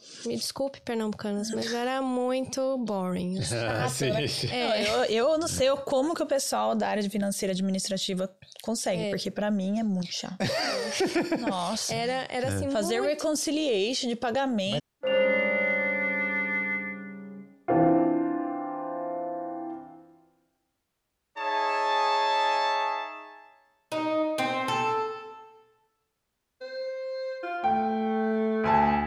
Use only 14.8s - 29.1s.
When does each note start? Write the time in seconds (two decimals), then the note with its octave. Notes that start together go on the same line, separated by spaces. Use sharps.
15.03 G#2 C#3 G3 D4 C5 F7
17.68 E3 C4 D4 F4
21.37 D#4 G#4 C#5 E5 G#5 A5
23.92 D#4
24.38 C4
24.68 A4
26.61 C5
27.43 F4
27.64 A3 G5
28.64 D2 G#5 A5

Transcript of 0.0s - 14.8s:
Me desculpe, pernambucanas, mas era muito boring. Ah, sim. É, eu, eu não sei como que o pessoal da área de financeira administrativa consegue, É. porque pra mim é muito chato. Nossa. Era, era assim, Fazer muito... reconciliation de pagamento.